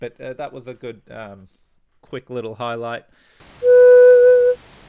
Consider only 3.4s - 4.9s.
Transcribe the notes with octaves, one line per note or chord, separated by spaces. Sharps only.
B4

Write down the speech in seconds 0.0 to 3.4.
But uh, that was a good, um, quick little highlight.